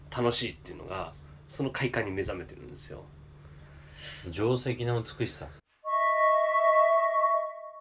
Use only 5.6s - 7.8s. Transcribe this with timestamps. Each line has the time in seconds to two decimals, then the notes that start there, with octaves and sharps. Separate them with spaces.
5.85 D#5 E5 C#6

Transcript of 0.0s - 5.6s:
楽しいっていうのがその快感に目覚めてるんですよ。定石の美しさ。